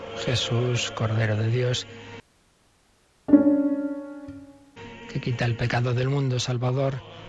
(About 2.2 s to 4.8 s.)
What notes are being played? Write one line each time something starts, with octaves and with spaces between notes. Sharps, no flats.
C#4 D4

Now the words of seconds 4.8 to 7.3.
que quita el pecado del mundo, Salvador